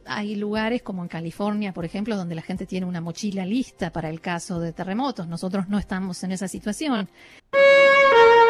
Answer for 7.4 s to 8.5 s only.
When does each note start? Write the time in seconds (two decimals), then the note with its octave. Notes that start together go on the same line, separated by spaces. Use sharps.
7.56 C#5
8.15 A#4